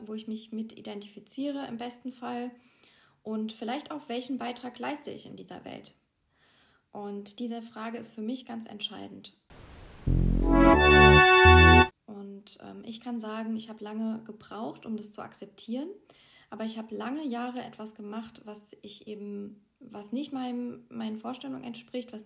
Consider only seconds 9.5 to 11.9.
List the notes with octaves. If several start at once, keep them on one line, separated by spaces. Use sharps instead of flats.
F1
C#4 E4
D2 F#4 A5
E2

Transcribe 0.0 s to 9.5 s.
wo ich mich mit identifiziere im besten Fall und vielleicht auch, welchen Beitrag leiste ich in dieser Welt? Und diese Frage ist für mich ganz entscheidend.